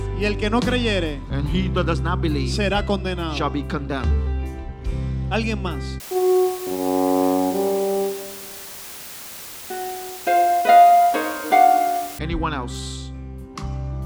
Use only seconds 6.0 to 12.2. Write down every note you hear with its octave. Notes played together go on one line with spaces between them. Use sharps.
F#4
F#2
G3
F#4
F4 C5 F5
B4 D#5 F5
D#4 A#4 C5 C#5
D4 F#4 F5 F#5